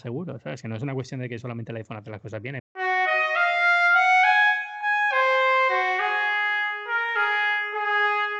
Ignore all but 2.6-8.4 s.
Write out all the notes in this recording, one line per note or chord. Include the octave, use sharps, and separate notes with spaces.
F#4
D#5
F5
F#5
G#5
G#5
C5
F#4
G#4
A#4
G#4
G#4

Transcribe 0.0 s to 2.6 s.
seguro, ¿sabes? Que no es una cuestión de que solamente el iPhone hace las cosas bien, hay